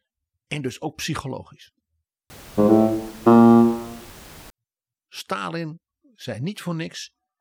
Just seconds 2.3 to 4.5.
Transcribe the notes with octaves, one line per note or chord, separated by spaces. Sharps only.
G#2
A2
A#2